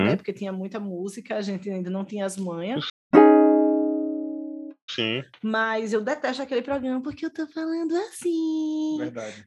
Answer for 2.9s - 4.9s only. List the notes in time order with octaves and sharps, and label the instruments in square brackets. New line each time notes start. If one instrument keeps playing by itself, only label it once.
[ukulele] C#4 D#4 G#4 G#5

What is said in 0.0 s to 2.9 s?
né? Porque tinha muita música, a gente ainda não tinha as manhas.